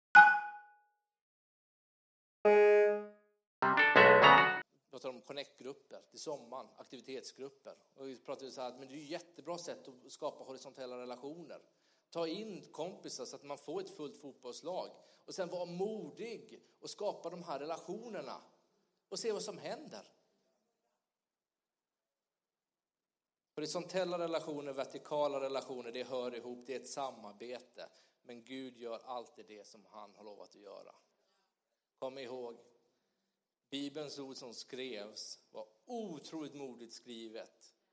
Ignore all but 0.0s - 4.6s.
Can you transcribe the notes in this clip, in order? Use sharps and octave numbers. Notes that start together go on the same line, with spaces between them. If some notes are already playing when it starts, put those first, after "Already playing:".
G#5 F#6
G#3
C3 G3
D4 A4
B1 G#3 A3 F#4 E5
D2 C#3 F#3 B3 F#4 A#5
F#4